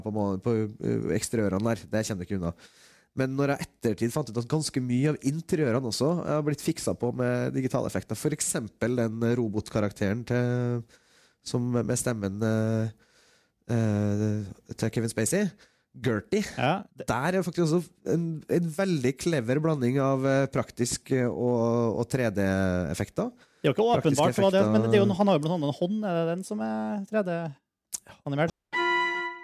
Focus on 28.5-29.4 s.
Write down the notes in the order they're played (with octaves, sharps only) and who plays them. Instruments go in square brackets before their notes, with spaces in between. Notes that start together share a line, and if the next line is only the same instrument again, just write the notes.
[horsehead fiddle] F4 B5 [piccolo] B6